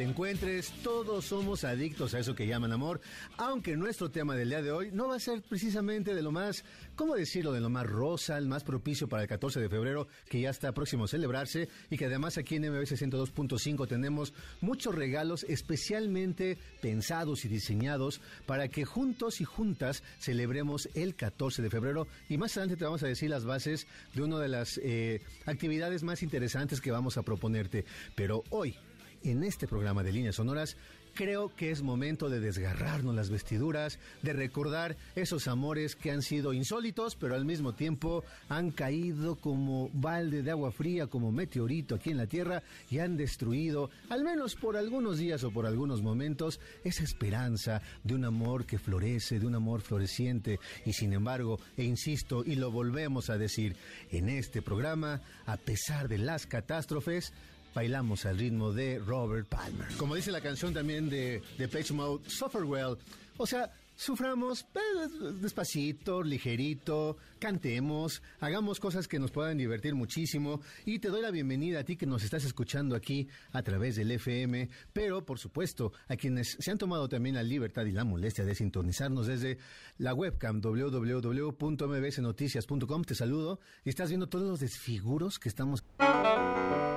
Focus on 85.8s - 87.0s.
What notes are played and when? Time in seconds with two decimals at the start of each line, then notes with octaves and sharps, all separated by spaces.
85.99 D3 C#4
86.12 B3
86.17 G3
86.23 A3
86.35 F#2 B3
86.53 F#2
86.71 D3